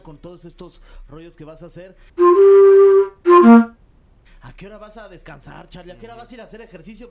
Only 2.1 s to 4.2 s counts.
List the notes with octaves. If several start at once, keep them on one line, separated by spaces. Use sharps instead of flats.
F4
G4
F4
A#3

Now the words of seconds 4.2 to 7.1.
¿A qué hora vas a descansar, Charlie? ¿A qué hora vas a ir a hacer ejercicio?